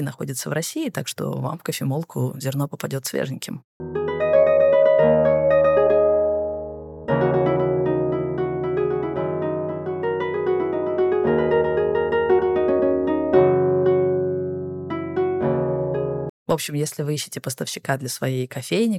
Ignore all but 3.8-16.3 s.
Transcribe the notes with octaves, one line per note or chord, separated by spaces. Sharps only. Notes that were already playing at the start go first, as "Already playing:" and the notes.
Already playing: E2 D#3 F#4
G#4
B4
D#5
C#5
D#5
D#5
B4
B4
D#2 D#3 A#4
C#5
D#5
D#5
G#4
G#4
D#2 C#3 E3 A#4
F#4
F#4
E4
E4
D#4
E4
F#4
E4
G#4
F#4
E4
F#2 D#3 E4
D#4
E4
F#4
A#4
B4
G#4
F#4
E4
D#4
E4
F#4
G#4
D#2 D#3 A#4
B4
A#4
A#4
G#4
A#4
A#4
F#4
F#4
D#4
C#4
C#4
D#4
F#2 C#3 E3 F#4
F#4
E4
F#4
D#2 C#3 E3
G#4